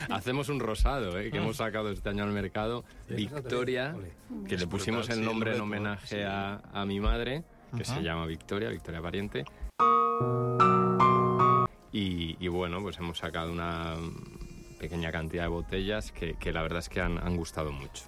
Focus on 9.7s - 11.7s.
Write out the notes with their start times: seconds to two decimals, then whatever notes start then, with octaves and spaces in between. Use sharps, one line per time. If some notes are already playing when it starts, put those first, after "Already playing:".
9.80 A#3 C#6 D#6
10.20 B2
10.59 F#3 D6 E6
11.00 B2 C6 D6
11.39 B2 C#6 D#6